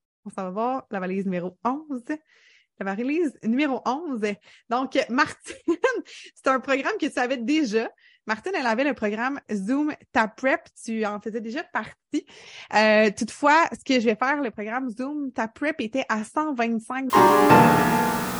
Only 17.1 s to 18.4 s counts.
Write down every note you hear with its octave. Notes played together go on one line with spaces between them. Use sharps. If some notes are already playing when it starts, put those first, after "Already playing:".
G3 D4 F#4 G#4 A#5 C6
B1 E2 A#3 A5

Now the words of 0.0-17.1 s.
On s'en va voir la valise numéro 11. La release numéro 11. Donc, Martine, c'est un programme que tu avais déjà. Martine, elle avait le programme Zoom Ta Prep. Tu en faisais déjà partie. Euh, toutefois, ce que je vais faire, le programme Zoom Ta Prep était à 125